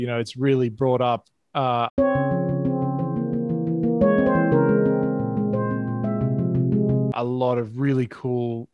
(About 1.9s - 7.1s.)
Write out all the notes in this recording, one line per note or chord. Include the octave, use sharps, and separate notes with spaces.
C4 C#5
C#3
F3
C#3
C4
C#3
E3 C5
A#3
A#3
E3
E3
A#3
G#3 C#5
C4
C5
E3
C#3 A#4
G#3
C4
C4
A#2
G#3
A#2 C5
C4
A#2
G#3 E5
C3
F3
C3
G#3
C3